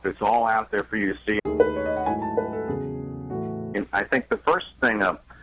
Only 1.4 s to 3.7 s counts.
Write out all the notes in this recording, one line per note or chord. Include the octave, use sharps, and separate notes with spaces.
D#2 D#3 A3 G#4
B4
C#5
D#5
F#5
G#2 F#3 A3 E4 G#5
A5
B4
A4
E2 C#3 F#3 G#4
A2 E3 A3 F#4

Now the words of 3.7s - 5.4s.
And I think the first thing a,